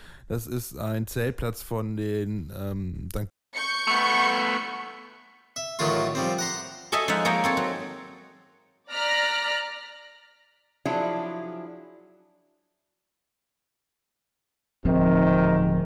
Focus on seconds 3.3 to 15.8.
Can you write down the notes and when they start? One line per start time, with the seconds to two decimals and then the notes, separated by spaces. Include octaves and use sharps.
3.54 C#6 G6 C#7
3.87 A3 B3
5.56 E5
5.79 A1 D#3 F#3 A3 F4 C6
6.15 F3 G3 C4
6.39 F#5 A#5 C6
6.92 G#4 A4 C#5 D#5 E5 G#5
7.08 F3 G#3 D#4 E5 F#5
7.25 A#3 D#4 G#4 C#5 G5 A#5
7.44 C4 A4 C#5
7.57 F#3
8.90 D5 A#5 F6 F#6 A#6 B6
10.85 F3 F#3 D4 E4 G#4
14.85 D1 G#2 C3 D#3 F3 C4